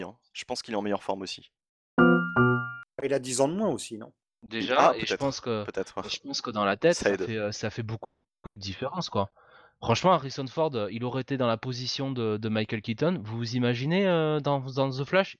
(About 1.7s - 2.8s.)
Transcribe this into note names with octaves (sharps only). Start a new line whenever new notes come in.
F3 B3 D6 F6
B2 D6 F6